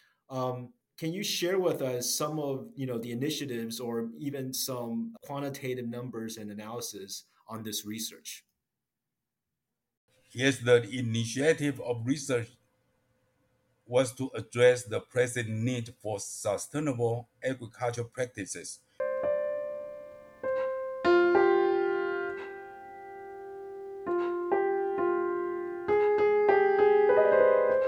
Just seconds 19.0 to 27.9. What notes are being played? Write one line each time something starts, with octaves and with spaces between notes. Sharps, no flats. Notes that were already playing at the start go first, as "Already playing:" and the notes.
Already playing: C5 D5
D5
C5
F4
G4
F4
G4
F4
G#4
G#4
G4
G#4
B4
D#5
D5
C5
B4
C5